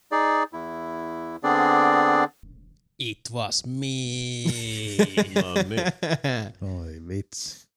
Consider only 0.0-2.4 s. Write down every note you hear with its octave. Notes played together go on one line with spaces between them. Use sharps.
D#4 G#4 D5
E2 E4
D3 B3 C4 D4 G#4 D5